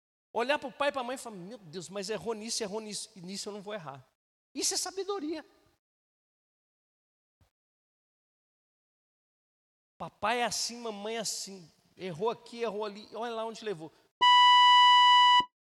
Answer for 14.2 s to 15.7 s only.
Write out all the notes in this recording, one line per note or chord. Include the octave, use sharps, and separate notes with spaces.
B5